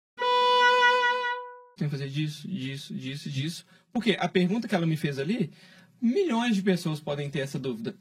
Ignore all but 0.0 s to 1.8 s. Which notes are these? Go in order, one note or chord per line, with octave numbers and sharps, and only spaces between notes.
B4